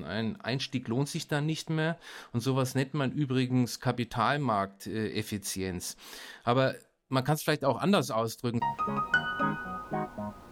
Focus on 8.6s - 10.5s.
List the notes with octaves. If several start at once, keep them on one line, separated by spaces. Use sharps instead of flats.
C#2 A#5
D#6
C#3 G#3 C#4
D#6
D#2 F#6
D#3 G#3 C#4 D#6
F#2
D#3 G#3 D#4 F#4
G#2